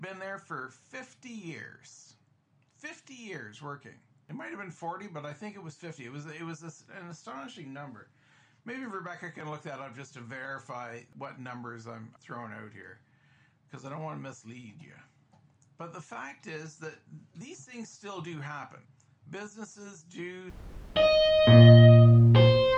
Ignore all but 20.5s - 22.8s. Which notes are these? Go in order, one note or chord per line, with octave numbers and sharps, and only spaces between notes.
D#5
A#2
C5